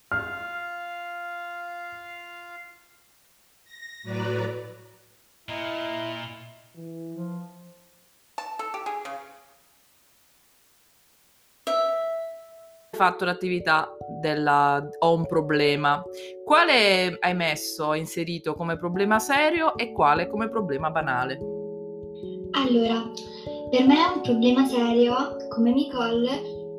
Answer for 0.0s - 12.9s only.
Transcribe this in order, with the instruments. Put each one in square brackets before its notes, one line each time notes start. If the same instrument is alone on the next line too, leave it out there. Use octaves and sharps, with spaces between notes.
[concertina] F4 F5 [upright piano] F6
[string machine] A#6
A2 F#3 F#4 B4 D5 A#5
[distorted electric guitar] A#2 [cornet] E4 [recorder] D#5
[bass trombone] E3
[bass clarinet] F3
[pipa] A5
A4
G4
G#4
C#3
[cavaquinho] E5